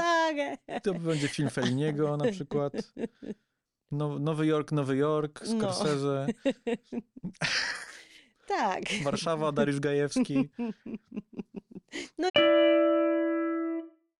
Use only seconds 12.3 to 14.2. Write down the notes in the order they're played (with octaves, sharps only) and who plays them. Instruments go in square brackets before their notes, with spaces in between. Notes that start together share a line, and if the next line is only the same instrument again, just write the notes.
[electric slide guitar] E4 D5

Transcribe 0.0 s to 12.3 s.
stare. To będzie film Felliniego na przykład. No, Nowy Jork, Nowy Jork, No. Tak. Warszawa, Dariusz Gajewski. No